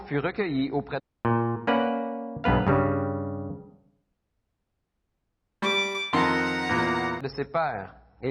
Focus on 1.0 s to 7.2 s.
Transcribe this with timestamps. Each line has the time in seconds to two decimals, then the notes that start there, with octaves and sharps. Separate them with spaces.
1.25 A#2
1.67 A#3 C#4 B4 D5 F#5
2.44 B1 G2 B3 B4 F5
2.67 G2 C#3 G3
5.62 G3 D6
6.13 F2 D#3 F#5 A#5 C6
6.69 E2 A#2